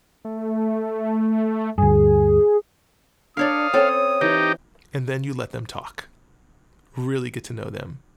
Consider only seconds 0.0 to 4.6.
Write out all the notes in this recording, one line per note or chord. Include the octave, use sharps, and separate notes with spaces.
A3
D2 G2 G#4
D4 A#4 C#5 D5 F5 D#6
C4 C#4 A4 C#5
E3 D#4 G4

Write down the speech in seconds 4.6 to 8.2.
And then you let them talk. Really get to know them.